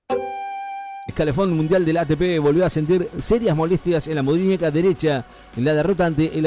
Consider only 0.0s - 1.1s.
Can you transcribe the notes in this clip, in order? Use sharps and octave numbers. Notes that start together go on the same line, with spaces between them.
C4 G4 B4 G5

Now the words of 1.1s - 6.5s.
escalafón mundial del ATP volvió a sentir serias molestias en la muñeca derecha en la derrota ante el